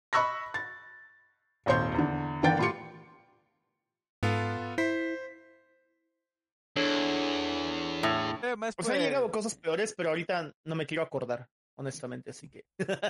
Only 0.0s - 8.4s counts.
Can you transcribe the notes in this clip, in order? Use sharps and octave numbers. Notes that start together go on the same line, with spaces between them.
D#5 B5 C#6 E6 F#6 A#6
A6
D#1 G#1 C5 C#5 C6 G6
E2 D3
G1 D3 E3 A#4 G5 A6
A2 F4 G4 C6 C#7
G#2 B3 F4 A4
E4 C5 B6
E2 D4 A4 C#5
A2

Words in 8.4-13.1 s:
además. O sea, han llegado cosas peores, pero ahorita no me quiero acordar, honestamente, así que.